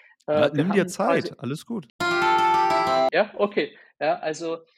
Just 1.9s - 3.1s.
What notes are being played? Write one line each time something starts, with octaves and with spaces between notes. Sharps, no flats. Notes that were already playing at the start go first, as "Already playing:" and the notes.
F4
G4
A4
A4
G4
E4
C4